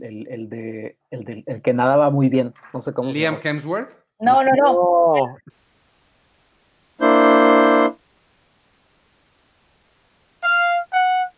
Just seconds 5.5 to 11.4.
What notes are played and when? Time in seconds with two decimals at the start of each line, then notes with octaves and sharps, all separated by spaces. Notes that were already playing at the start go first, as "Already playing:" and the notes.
7.01 A#3 D4 E4 C5 G6
10.43 F5
10.92 F#5